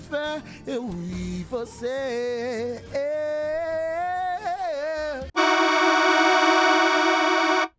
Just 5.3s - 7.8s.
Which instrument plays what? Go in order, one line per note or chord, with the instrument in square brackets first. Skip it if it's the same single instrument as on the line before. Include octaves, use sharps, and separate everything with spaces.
[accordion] D#4 E4 F#4 F#5 C#6 D6